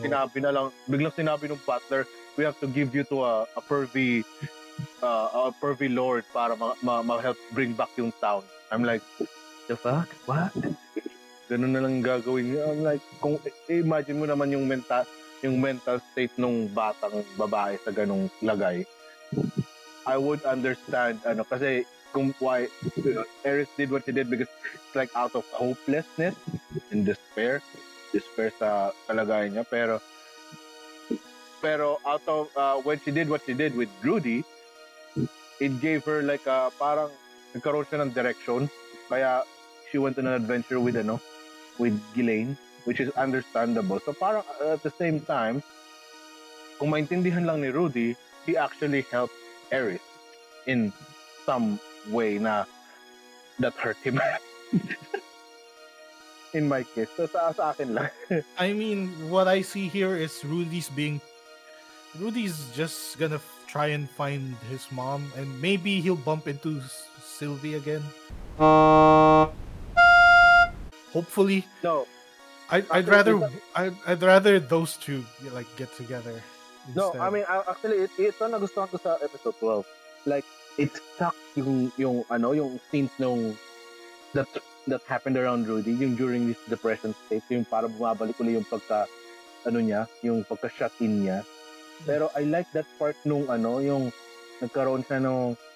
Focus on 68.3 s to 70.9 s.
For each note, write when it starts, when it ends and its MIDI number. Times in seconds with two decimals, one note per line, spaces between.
68.60 69.43 51
69.97 70.63 77